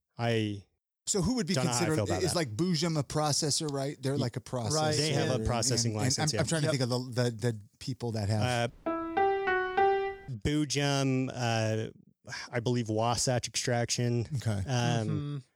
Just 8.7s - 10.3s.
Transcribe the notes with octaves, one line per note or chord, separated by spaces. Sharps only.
E4
G4
F#4
G4